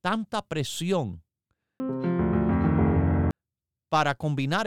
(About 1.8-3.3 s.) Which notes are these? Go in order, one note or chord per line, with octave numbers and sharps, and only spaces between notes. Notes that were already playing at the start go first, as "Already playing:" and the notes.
Already playing: C4
C3
F3
D2
D2
F2
D#3
F1
F1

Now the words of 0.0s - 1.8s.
tanta presión